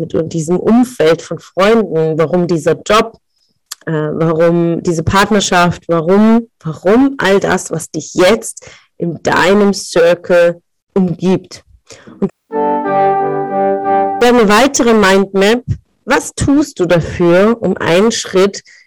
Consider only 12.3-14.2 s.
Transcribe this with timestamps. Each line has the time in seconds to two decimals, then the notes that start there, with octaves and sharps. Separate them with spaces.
12.51 G3 B3 D4 A4
12.83 D3 G3 D4 G4
13.15 D3 B3 G4
13.47 G3 D4 G4
13.79 A2 G3 D4 G4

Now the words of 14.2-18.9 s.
dann eine weitere Mindmap, was tust du dafür, um einen Schritt